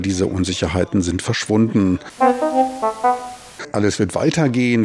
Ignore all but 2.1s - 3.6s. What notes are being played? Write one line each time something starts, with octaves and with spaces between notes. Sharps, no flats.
B3 C4
D#4
C4
A3
B3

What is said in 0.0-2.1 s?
Diese Unsicherheiten sind verschwunden.